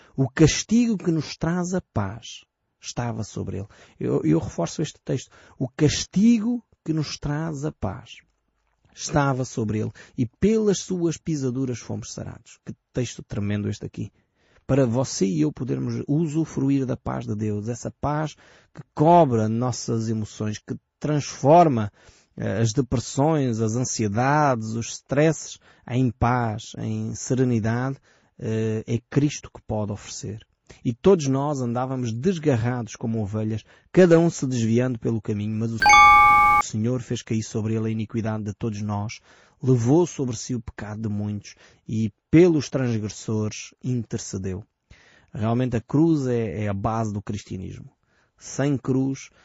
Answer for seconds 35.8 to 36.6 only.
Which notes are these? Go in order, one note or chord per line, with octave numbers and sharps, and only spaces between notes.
G#5 D6 G6 C#7